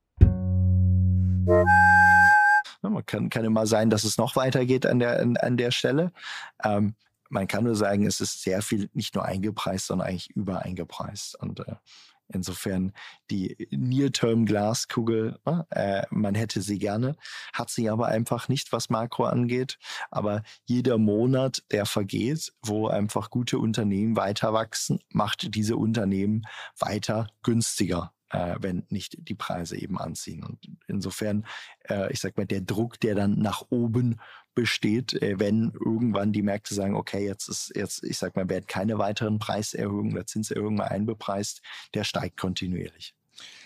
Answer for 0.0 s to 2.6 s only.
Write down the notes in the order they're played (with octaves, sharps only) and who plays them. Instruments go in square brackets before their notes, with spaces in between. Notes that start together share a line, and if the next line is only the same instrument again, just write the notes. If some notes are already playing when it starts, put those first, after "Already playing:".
[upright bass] F#2
[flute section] F4 A4 D#5
G#5 G6